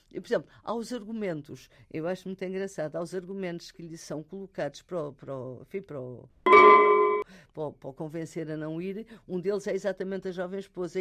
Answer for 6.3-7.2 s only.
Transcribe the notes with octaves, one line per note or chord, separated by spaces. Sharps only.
F#4
G#4
F#4